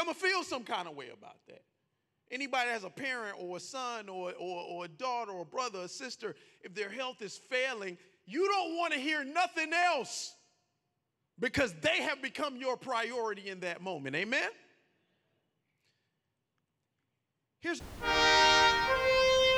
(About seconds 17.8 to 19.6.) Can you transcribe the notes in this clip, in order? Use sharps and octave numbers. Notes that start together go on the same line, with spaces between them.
A#3 D#4 G4 A#4
C5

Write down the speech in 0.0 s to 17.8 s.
going to feel some kind of way about that. Anybody that has a parent or a son or, or, or a daughter or a brother or a sister, if their health is failing, you don't want to hear nothing else because they have become your priority in that moment. Amen? Here's